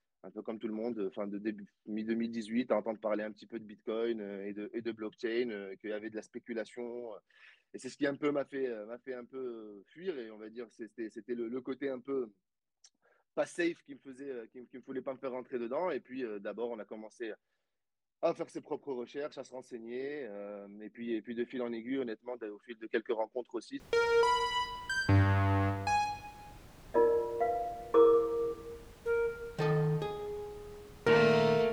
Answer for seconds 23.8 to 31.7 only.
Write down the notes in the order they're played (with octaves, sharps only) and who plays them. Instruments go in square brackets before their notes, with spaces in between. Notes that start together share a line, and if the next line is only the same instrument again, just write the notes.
[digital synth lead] A#4
B5
G6
G2
G#5
[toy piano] D#4 F4 A#4 D5 D#5
B4 F5
E4 G#4 A#4 C5 D6
[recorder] A#4
[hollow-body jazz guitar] D#3 A4 D#5
G#4
[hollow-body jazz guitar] A#2 D#3 [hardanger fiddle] A3 A#3 [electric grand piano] A#4